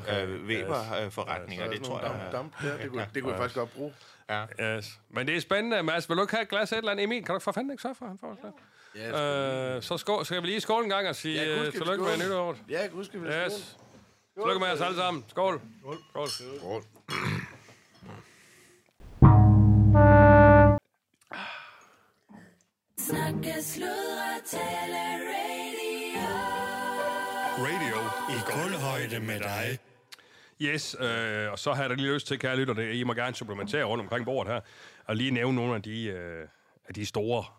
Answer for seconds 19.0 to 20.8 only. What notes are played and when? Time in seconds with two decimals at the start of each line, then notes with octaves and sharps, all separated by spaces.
19.22 C2 G#2 G#3
19.95 D4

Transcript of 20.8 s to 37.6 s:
Snakke, sludre, tale, radio. Radio i kulhøjde med dig. Yes, øh, og så har jeg da lige lyst til, kære lytter, det, I må gerne supplementere rundt omkring bordet her, og lige nævne nogle af de, øh, af de store